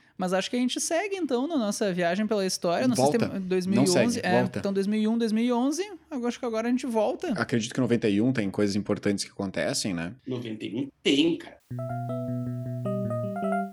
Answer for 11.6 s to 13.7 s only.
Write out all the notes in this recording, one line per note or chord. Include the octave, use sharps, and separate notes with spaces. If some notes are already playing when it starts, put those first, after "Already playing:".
B2
E5
B2 F5
B3 E5
B2
B2
B2
G3 D#5
A#2
D#5
G3
F5
G3 E5
F5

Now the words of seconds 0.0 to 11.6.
Mas acho que a gente segue então na nossa viagem pela história, no volta. sistema 2011, Não segue, é, volta. então 2001, 2011, eu acho que agora a gente volta. Acredito que 91 tem coisas importantes que acontecem, né? 91 tem, cara.